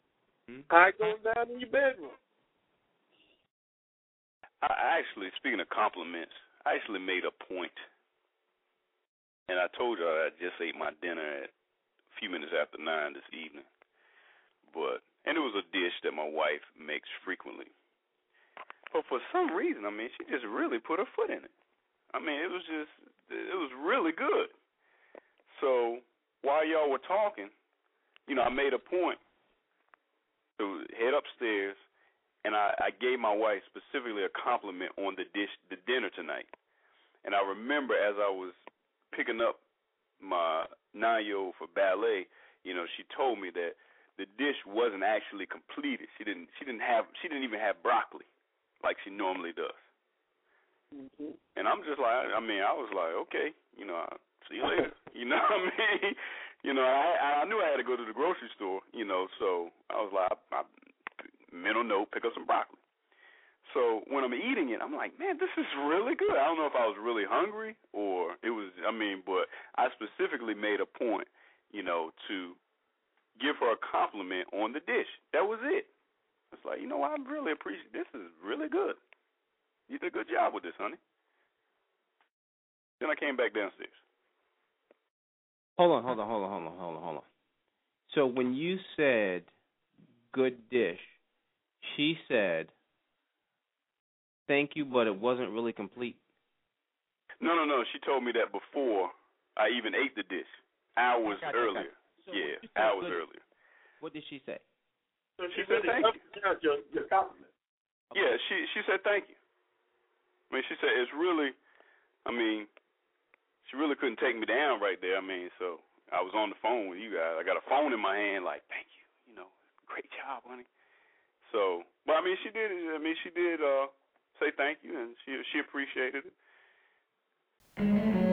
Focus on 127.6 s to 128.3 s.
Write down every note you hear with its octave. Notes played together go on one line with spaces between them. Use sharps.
G#3
A3
F#3